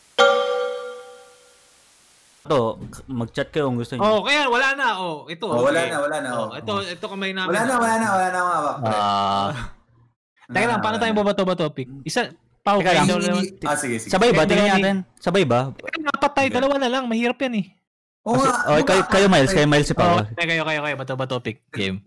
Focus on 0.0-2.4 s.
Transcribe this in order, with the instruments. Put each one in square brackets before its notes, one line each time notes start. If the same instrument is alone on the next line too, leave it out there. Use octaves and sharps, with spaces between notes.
[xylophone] B4 C#5 G5 D6 F6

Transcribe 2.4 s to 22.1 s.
to. Mag-chat kayo kung gusto niyo. Oh, kaya wala na. Oh, ito. Oh, wala na, wala na. Oh, Oh, ito, ito kamay namin. Wala na, wala na, wala na. Ah. Teka lang, paano tayo babato ba topic? Isa, Pao, Teka lang. Ah, sige, sige. Sabay ba? Tingnan natin. Sabay ba? Apat tayo, dalawa na lang. Mahirap yan eh. Oo Kasi, nga, oh, oo kayo, kayo Miles, kayo Miles si Oh, Paul. teka, kayo, kayo, kayo. Bato ba topic? Game.